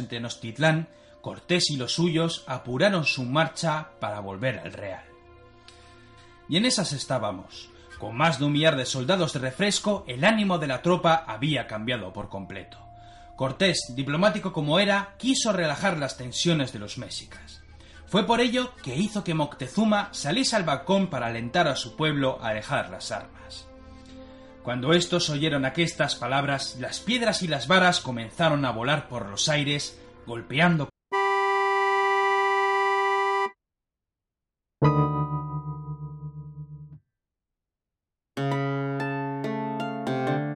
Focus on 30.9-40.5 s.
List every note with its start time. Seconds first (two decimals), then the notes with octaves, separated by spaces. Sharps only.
31.13 G4 B5
34.82 D2 D3 D#3 B5 D#6
38.37 C#3
38.51 B5
39.00 A5
39.44 A3
39.80 F5
40.07 C3
40.27 D3